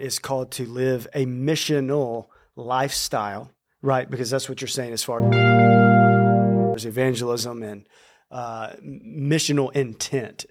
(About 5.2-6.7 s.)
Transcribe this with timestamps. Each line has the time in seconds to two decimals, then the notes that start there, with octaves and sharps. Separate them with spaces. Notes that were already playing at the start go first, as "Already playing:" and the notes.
Already playing: A#2 G3 A#3
5.32 F5
5.59 F5